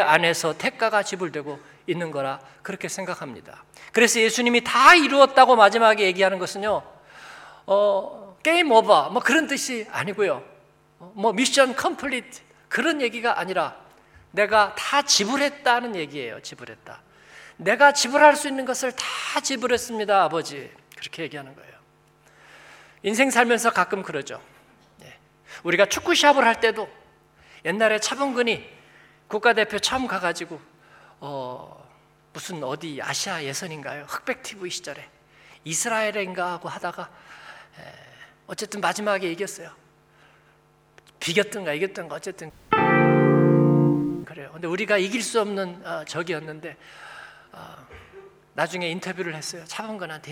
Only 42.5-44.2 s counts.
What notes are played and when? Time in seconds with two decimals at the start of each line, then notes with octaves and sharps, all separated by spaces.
42.73 A4
42.77 D3 F3 A#3 G4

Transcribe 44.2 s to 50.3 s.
그래요. 근데 우리가 이길 수 없는 어, 적이었는데 어, 나중에 인터뷰를 했어요. 차범근한테